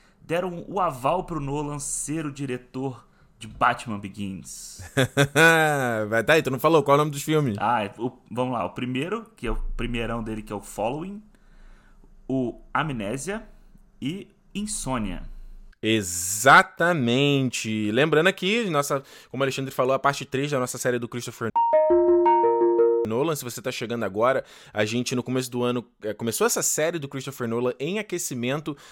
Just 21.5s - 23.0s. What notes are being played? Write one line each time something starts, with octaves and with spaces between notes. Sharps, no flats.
A#5
D#5
F4
F4
A#5
A#4
F4
A#4